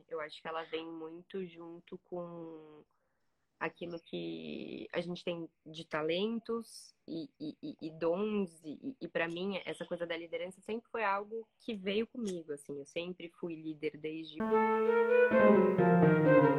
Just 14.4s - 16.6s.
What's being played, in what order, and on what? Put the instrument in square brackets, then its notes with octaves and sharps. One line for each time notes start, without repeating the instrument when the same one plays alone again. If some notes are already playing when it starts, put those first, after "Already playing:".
Already playing: [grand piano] A3
[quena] A4
A#4
B4
[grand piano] A3 [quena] C5
[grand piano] G#3
G3
F#3
[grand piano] F3 [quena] A#4
[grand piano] D#3 [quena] A#4
[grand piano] D3 [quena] C5
[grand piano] C#3
[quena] A#4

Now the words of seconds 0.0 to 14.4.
Eu acho que ela vem muito junto com aquilo que a gente tem de talentos e, e, e dons. E, e para mim, essa coisa da liderança sempre foi algo que veio comigo, assim. Eu sempre fui líder desde